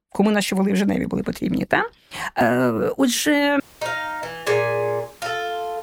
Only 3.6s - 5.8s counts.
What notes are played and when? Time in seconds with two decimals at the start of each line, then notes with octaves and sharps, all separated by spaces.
3.81 D#4 F5
4.23 E3
4.47 A#2 G#4 G#5
5.22 F4 A4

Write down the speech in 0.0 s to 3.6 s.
кому наші воли в Женеві були потрібні. Та? Е, отже,